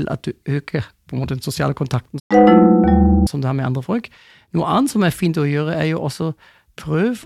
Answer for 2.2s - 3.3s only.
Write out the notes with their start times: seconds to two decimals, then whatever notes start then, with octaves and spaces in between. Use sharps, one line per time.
2.31 G#3 D#4 B4 C5 F#5
2.47 F#3 A3 E4 F4
2.84 D#2 G3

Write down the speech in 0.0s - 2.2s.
til at du øker på en måte den sosiale kontakten